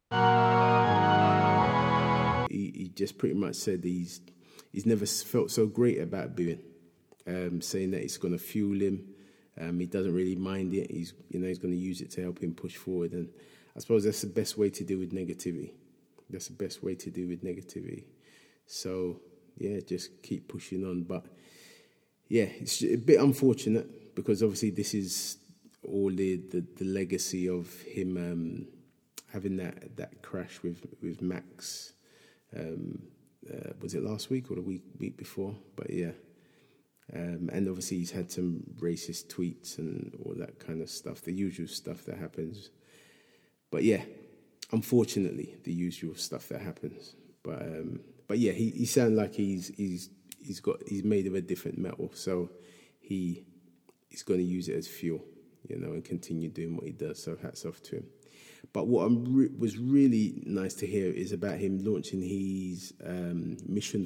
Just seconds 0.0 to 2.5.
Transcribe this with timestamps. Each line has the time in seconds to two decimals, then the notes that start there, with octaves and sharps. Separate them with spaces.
0.11 A#2 F#3 A#3 F#5
0.36 E5
0.52 C#5
0.61 D#5
0.84 G#2 D#3 F#3 A#3 G#5
1.03 F#5
1.21 E5
1.40 C#5
1.58 E2 B2 G#3
2.31 B2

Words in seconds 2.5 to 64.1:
He, he, just pretty much said he's, he's never felt so great about booing, um, saying that it's going to fuel him um, he doesn't really mind it. He's you know he's going to use it to help him push forward, and I suppose that's the best way to deal with negativity. That's the best way to deal with negativity. So yeah, just keep pushing on. But yeah, it's a bit unfortunate because obviously this is all the the, the legacy of him um, having that that crash with with Max. Um, uh, was it last week or the week week before? But yeah, um, and obviously, he's had some racist tweets and all that kind of stuff, the usual stuff that happens. But yeah, unfortunately, the usual stuff that happens. But um, but yeah, he, he sounds like he's he's he's got he's made of a different metal, so he he's going to use it as fuel, you know, and continue doing what he does. So hats off to him. But what re- was really nice to hear is about him launching his um, Mission